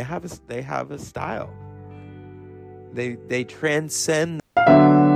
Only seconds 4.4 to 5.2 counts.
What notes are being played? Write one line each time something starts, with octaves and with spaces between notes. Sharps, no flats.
F5
D3 F#3 B3 E5